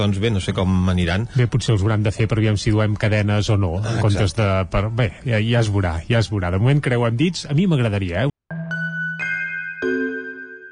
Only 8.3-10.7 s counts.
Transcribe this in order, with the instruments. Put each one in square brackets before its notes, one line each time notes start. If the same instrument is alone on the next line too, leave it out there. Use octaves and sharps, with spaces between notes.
[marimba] E3
[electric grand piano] F#6
G6 C7 D#7
[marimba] C4 F#4 A4 [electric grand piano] G6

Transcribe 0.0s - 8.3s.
doncs bé, no sé com aniran. Bé, potser els hauran de fer per aviam si duem cadenes o no, en comptes de... Per, bé, ja, ja es veurà, ja es veurà. De moment creuem dits, a mi m'agradaria, eh?